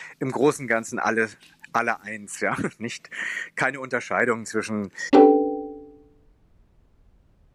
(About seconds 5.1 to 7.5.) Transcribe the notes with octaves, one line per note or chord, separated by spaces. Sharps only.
C#4 D4 G4 A4 B4 G5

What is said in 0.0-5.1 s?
im Großen und Ganzen alle alle eins, ja, nicht keine Unterscheidung zwischen